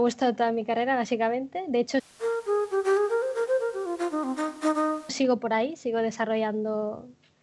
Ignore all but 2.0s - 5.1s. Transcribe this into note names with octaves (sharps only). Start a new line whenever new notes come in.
A#4
G#4
G4
G4
G#4
A#4
C5
A#4
C5
A#4
G4
F4
F4
D#4
C4
D#4
D#4
D#4